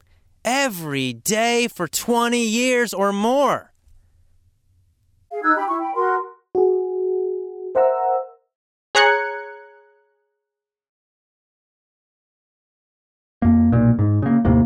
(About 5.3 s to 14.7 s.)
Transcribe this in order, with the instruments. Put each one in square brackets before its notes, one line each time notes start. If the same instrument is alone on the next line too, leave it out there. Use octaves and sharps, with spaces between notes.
[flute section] G#4 F5
D#4 E6 F#6 G#6
G4 B5
E4 C#6
G5 B5
F#4 A#4 C6
[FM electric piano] F#4 G#4
A#4 C5 E5 F#5 A#5 E6
[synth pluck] G#4 C#5 A#5 F#6 G#6 C#7
[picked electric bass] F2 A#3
B1 A#2
G#2
C#3 A#3
D#2 A2 C3 A#3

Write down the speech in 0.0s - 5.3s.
Every day for 20 years or more.